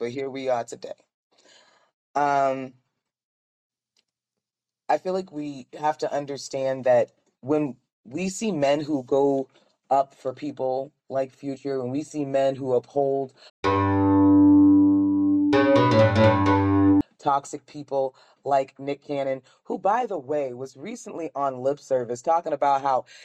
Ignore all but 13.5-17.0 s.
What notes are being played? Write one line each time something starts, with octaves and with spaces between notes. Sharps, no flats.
G2
C#3
B2
A2
G2
A2
G2
G2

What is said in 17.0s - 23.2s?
toxic people like Nick Cannon, who, by the way, was recently on lip service talking about how